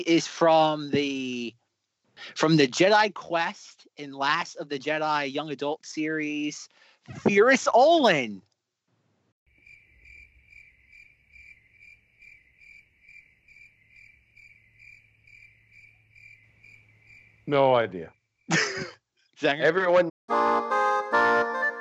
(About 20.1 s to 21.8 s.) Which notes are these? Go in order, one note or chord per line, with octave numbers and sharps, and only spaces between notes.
A#3 D4 F4 G#4
G#4 C5
A#3 D4 F4 A#4 D5
C5
D5